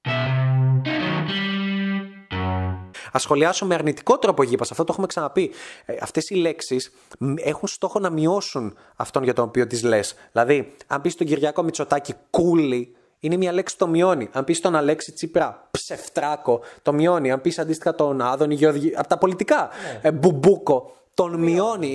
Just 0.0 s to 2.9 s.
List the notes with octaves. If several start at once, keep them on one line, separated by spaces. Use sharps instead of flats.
B2 E5
C3
D#4 F4
D#3 F#3
G3
F#2